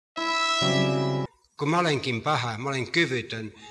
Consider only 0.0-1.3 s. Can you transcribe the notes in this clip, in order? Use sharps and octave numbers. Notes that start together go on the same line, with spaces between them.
E4 E5
C#3 F#3 G3 C4 D6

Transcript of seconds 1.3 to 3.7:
Kun mä olenkin paha, mä olen kyvytön.